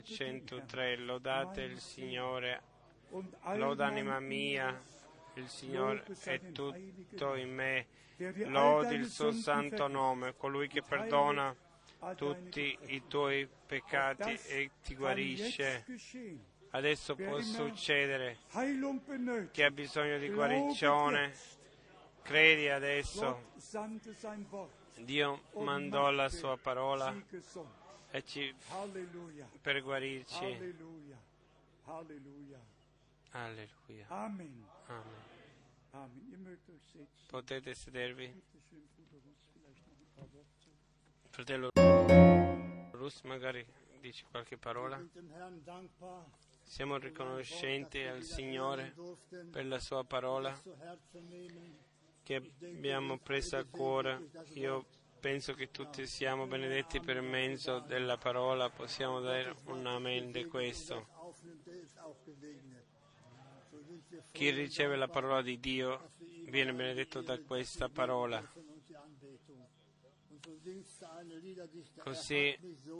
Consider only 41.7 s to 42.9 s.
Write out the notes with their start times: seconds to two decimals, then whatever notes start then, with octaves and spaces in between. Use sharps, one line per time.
41.76 F#2 F3 C4 D#4 C#5
42.09 F#2 F3 C4 D#4 C#5